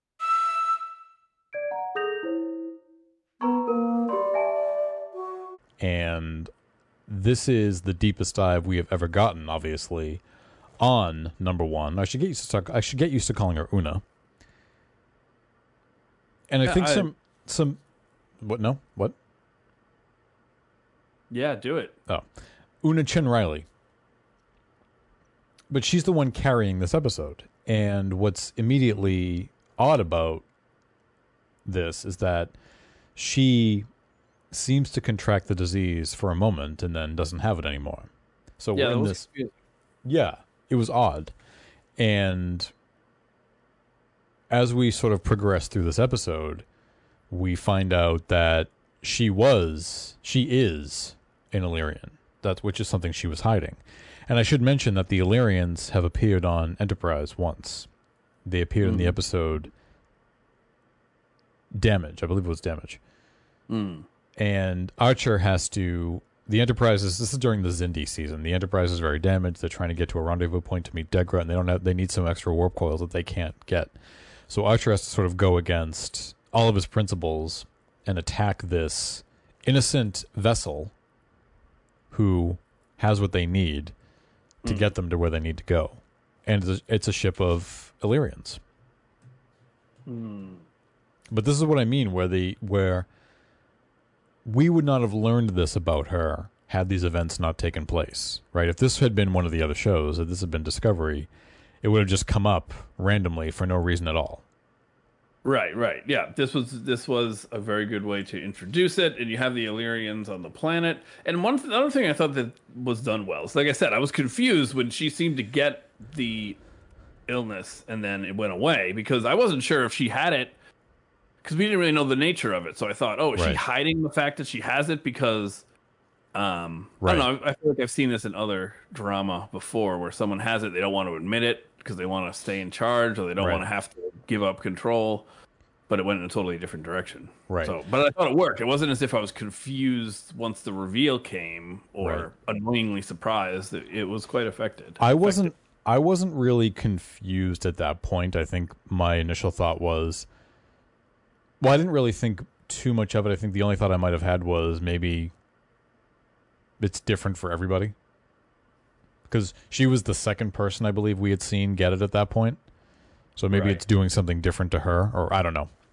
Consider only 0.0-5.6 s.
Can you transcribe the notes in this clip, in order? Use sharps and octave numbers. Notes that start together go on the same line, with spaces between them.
E6
D5 G#6 D7
F#5 A#5
G#4 A4 D#6 G6 A#6 F7
E4 C5 C#5
B3 B4 A#5 C#6
A#3 A#4
G4 D5 B5 C6
E5 G#5 A5
F#4